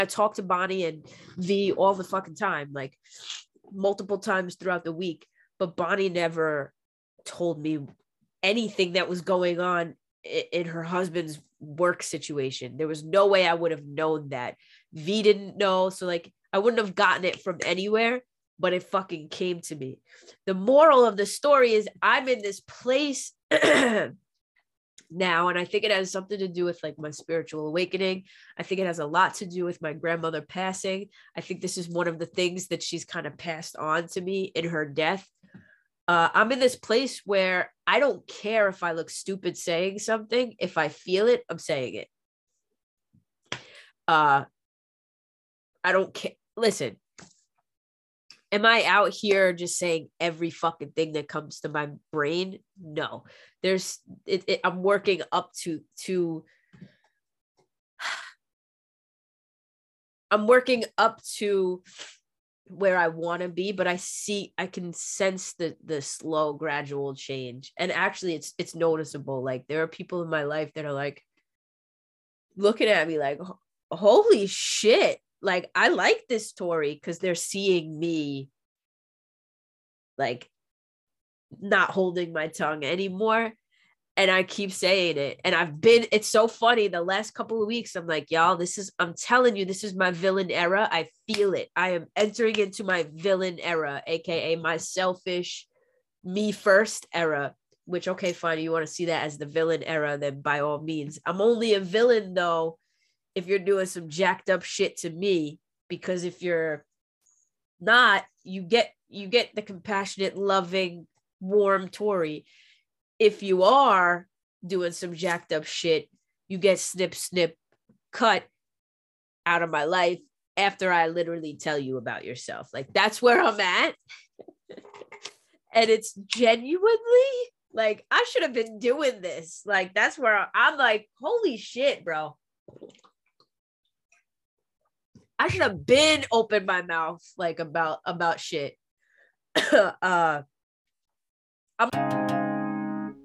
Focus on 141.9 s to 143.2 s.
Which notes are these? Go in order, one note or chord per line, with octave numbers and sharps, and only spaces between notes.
C#3 G#3 C4 D#4 G#4
C3
C#3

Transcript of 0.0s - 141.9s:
I talk to Bonnie and V all the fucking time, like multiple times throughout the week, but Bonnie never told me anything that was going on in her husband's work situation. There was no way I would have known that. V didn't know. So, like, I wouldn't have gotten it from anywhere, but it fucking came to me. The moral of the story is I'm in this place now, and I think it has something to do with like my spiritual awakening. I think it has a lot to do with my grandmother passing. I think this is one of the things that she's kind of passed on to me in her death uh, I'm in this place where I don't care if I look stupid saying something. If I feel it, I'm saying it. Uh, I don't care. Listen, am I out here just saying every fucking thing that comes to my brain? No, there's. It, it, I'm working up to to. I'm working up to where I want to be, but I see I can sense the the slow gradual change. And actually it's it's noticeable. Like there are people in my life that are like looking at me like holy shit. Like I like this Tori because they're seeing me like not holding my tongue anymore and I keep saying it. And I've been, it's so funny. The last couple of weeks, I'm like, y'all, this is, I'm telling you, this is my villain era. I feel it. I am entering into my villain era, AKA my selfish, me first era, which, okay, fine. You want to see that as the villain era, then by all means. I'm only a villain, though, if you're doing some jacked up shit to me, because if you're not, you get, you get the compassionate, loving, warm Tori if you are doing some jacked up shit, you get snip, snip, cut out of my life after I literally tell you about yourself. Like that's where I'm at. and it's genuinely like I should have been doing this. Like that's where I'm like, holy shit, bro. I should have been open my mouth like about about shit. uh I'm